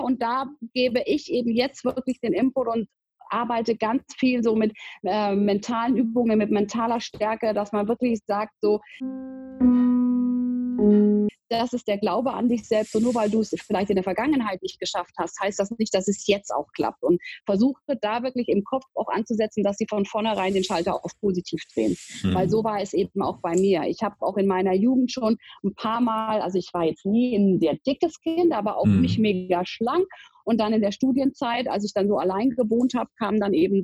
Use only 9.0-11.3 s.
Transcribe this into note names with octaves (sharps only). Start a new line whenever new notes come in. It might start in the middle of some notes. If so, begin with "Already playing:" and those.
Already playing: C4
B3
G#3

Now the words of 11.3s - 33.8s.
das ist der Glaube an dich selbst. Und nur weil du es vielleicht in der Vergangenheit nicht geschafft hast, heißt das nicht, dass es jetzt auch klappt. Und versuche da wirklich im Kopf auch anzusetzen, dass sie von vornherein den Schalter auf positiv drehen. Mhm. Weil so war es eben auch bei mir. Ich habe auch in meiner Jugend schon ein paar Mal, also ich war jetzt nie ein sehr dickes Kind, aber auch mhm. nicht mega schlank und dann in der Studienzeit, als ich dann so allein gewohnt habe, kamen dann eben